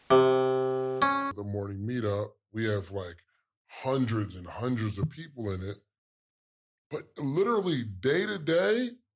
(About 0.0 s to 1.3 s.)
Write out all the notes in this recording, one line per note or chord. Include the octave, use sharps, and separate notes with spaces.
C3
C#4